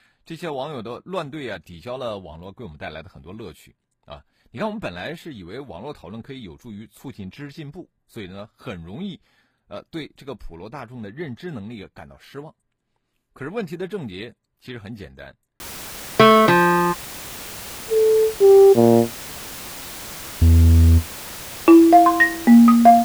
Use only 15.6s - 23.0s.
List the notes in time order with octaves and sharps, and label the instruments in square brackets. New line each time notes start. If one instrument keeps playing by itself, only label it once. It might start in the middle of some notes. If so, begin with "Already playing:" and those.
[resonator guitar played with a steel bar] A3
F3
[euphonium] A4
G4
A#2
[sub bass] E2
[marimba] E4
F5
C6
A#6
A#3
D#6
F5